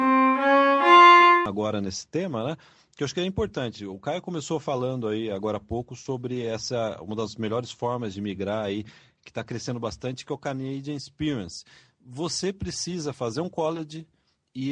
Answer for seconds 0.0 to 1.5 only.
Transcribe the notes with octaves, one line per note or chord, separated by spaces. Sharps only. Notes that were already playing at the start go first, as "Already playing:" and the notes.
Already playing: C4
C#4
F4